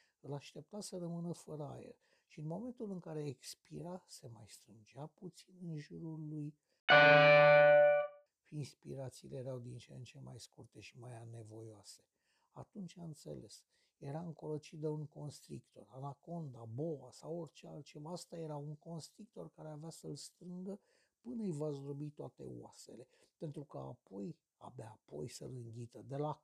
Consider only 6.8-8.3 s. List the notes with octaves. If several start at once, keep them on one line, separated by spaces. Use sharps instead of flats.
D5 F#5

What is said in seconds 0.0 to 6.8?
Îl aștepta să rămână fără aer și în momentul în care expira, se mai strângea puțin în jurul lui,